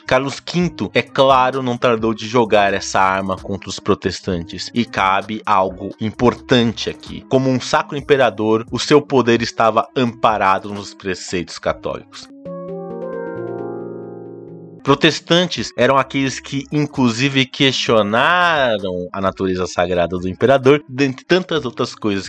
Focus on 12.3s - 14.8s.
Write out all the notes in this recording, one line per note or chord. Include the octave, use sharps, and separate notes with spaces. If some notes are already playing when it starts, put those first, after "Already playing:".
Already playing: C#4
F3 C#5
F3 G4
A#3 A#4
C5
C#4 A#4
E4
A#2 F4
G4
C#4 G#4
F3
F3
C#4
E3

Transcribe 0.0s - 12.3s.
Carlos V, é claro, não tardou de jogar essa arma contra os protestantes, e cabe algo importante aqui. Como um sacro imperador, o seu poder estava amparado nos preceitos católicos.